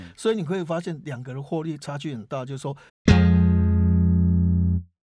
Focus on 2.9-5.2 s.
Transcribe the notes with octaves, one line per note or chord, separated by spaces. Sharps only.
F2 F3 G#3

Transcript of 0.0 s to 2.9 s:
所以你可以发现两个的获利差距很大。就是说，